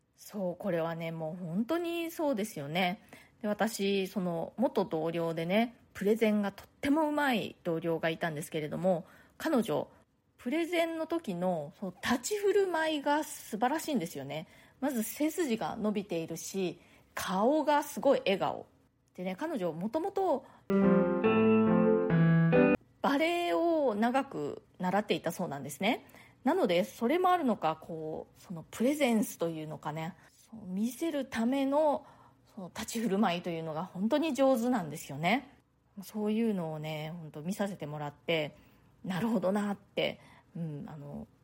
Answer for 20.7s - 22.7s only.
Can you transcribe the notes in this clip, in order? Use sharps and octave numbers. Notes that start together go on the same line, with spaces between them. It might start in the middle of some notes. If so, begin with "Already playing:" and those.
Already playing: G3
F3 C4
A2 A3
F3 C4
E3
G3 B3 D4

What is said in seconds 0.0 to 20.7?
そうこれはねもう本当にそうですよねで私その元同僚でねプレゼンがとってもうまい同僚がいたんですけれども彼女、プレゼンの時のその立ち振る舞いが素晴らしいんですよね。まず背筋が伸びているし、顔がすごい笑顔。でね、彼女もともと